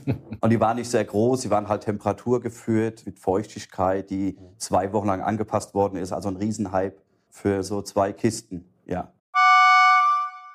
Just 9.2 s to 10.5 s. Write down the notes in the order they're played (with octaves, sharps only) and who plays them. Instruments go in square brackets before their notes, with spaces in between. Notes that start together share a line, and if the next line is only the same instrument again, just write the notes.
[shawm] F#5 [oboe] D6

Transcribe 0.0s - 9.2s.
Und die waren nicht sehr groß, sie waren halt temperaturgeführt mit Feuchtigkeit, die zwei Wochen lang angepasst worden ist. Also ein Riesenhype für so zwei Kisten. Ja.